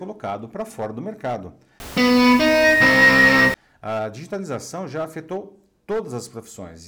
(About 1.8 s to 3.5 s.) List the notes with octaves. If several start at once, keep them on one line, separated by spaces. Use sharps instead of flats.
B3
D#4
A#6
C2 C4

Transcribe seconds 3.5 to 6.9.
A digitalização já afetou todas as profissões.